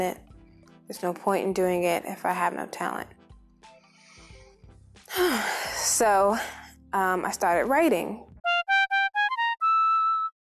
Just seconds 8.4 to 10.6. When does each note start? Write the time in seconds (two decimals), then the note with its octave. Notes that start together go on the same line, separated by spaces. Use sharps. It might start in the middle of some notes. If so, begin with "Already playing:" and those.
8.44 F5
8.68 G5
8.91 G5
9.15 G#5
9.30 C6
9.37 A#5
9.61 E6